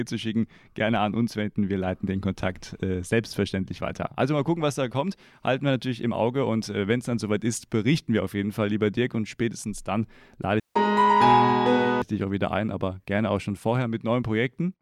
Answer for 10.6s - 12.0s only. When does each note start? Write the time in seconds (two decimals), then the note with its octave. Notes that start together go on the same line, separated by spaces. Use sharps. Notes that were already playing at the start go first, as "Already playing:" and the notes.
10.75 G#3 A#5
10.97 B5
11.10 A#5
11.20 B2 G#5
11.66 B3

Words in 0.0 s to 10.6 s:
zu schicken, gerne an uns wenden. Wir leiten den Kontakt äh, selbstverständlich weiter. Also mal gucken, was da kommt. Halten wir natürlich im Auge und äh, wenn es dann soweit ist, berichten wir auf jeden Fall, lieber Dirk. Und spätestens dann lade